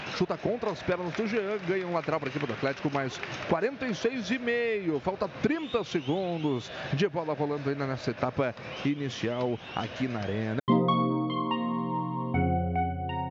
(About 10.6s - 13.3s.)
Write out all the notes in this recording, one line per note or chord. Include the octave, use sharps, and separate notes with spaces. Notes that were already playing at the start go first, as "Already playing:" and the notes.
C3 F3 A#3 D#4 C6
C#6
C6
A#5
F2 C#3 F3 F#5
F#5
A#5